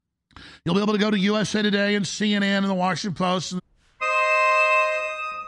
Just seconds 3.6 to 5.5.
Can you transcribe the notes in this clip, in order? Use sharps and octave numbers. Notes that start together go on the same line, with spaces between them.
C5 D#5 C6 D#6 E7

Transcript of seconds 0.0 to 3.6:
You'll be able to go to USA Today and CNN and the Washington Post and